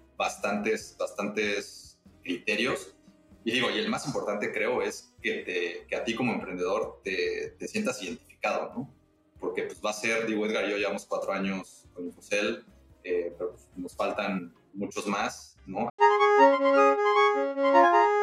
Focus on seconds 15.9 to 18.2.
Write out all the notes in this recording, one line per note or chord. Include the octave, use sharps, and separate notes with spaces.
G#4 A#5
C6
G#4 C#6
C#4 A#5
C6
C#4
C6
F6
G#4 D#6
G#4
C6
G#4 C#6
C#4
C#4
C6
F4 A#5
G#5
G#4 A#5